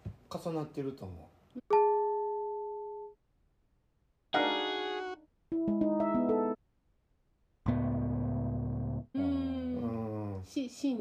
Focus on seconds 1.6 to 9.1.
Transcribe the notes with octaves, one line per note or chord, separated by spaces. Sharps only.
G#4 A5
D4 D#4 F#4 G#4 A#4 D#5 F5 F#5
E4
G#3
D#4
E5
B3
A4
C#2 A2 B3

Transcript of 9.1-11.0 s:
う、ん。うん、し信念。